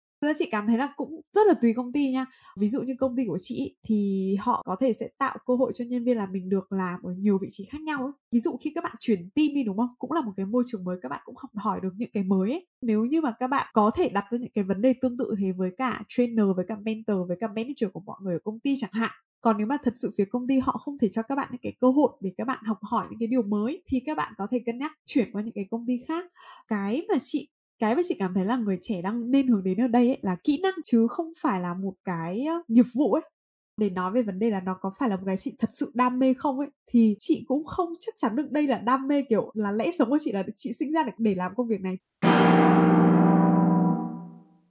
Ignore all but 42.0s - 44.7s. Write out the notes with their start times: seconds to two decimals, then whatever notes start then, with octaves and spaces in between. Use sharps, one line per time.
42.23 F3 G3 A#3 B3 D#4 G4